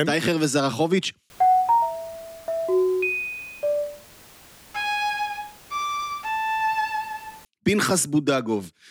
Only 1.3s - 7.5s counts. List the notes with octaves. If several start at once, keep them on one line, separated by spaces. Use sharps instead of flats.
F#5
A#5
E5
E5
F#4
D#7
D5
G#5
D6
A5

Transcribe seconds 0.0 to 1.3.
טייכר וזרחוביץ',